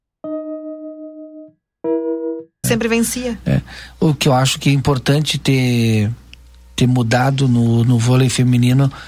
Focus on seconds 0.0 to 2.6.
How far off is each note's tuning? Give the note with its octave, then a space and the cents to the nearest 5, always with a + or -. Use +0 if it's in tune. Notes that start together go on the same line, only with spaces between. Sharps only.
D#4 -30 D#5 +15
E4 +0 A#4 +45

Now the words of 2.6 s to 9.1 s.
sempre vencia. O que eu acho que é importante ter, ter mudado no, no vôlei feminino